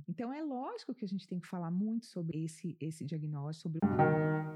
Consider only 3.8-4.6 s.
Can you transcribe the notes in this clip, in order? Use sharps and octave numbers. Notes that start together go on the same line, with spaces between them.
G2
B2
D#3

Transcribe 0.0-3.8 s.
Então é lógico que a gente tem que falar muito sobre esse, esse diagnóstico, sobre